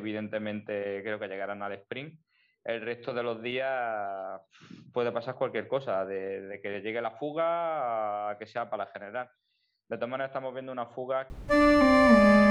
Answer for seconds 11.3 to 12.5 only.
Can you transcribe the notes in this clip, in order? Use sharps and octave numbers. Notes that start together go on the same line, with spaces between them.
D4 D5
C4
G#3